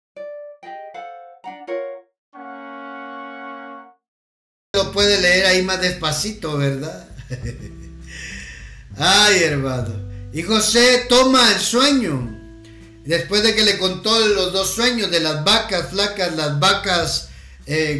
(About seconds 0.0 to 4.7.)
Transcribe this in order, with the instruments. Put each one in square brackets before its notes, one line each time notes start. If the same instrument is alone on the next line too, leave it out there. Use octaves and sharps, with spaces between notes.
[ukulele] D5
G4 G#4 D#5 G5
A4 C5 F5 F#5
D4 F#5 A#5
F4 A#4 C#5 F#5
[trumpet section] A#3 C#4 F#5 C#6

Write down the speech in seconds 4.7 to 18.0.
lo puede leer ahí más despacito, ¿verdad? Ay, hermano. Y José toma el sueño. Después de que le contó los dos sueños de las vacas flacas, las vacas eh,